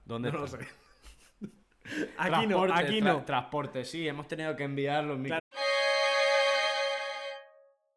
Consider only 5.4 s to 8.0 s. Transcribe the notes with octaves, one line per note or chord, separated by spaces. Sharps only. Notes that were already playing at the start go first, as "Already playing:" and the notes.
C#5 D#5 G#5 G6 C7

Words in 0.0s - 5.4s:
¿Dónde no están? lo sé. aquí no, aquí tra- no. Transporte, sí, hemos tenido que enviar los micros.